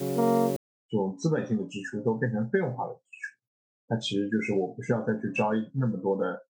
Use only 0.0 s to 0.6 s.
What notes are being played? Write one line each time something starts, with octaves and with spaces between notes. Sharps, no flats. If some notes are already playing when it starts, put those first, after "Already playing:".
Already playing: C#3 F#3
A#3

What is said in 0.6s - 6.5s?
这种资本性的支出都变成费用化的支出。那其实就是我不需要再去招那么多的